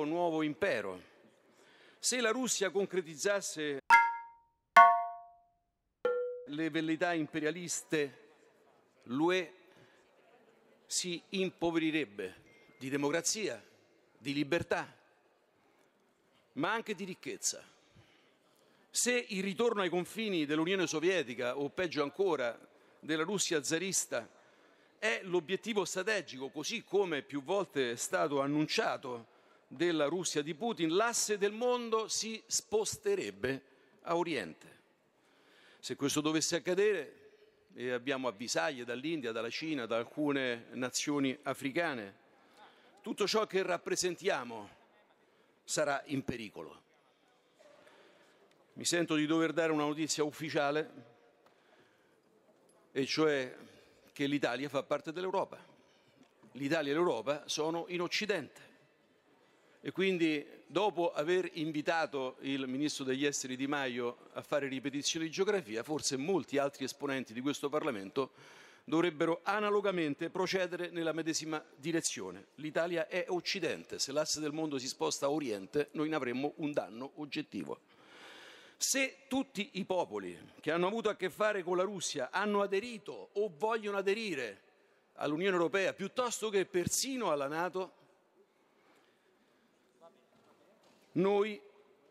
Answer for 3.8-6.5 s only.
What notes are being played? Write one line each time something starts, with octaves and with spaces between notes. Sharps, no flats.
A#5 F6 G#6 C7
F5 A#5 C#6 F#6 A6 C7
B4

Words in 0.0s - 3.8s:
nuovo impero. Se la Russia concretizzasse